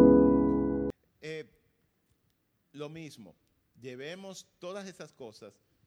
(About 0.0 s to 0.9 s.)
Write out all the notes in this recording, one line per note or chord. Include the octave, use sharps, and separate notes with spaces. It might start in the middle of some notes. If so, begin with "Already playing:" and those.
Already playing: C#2 C#3 E3 B3 B4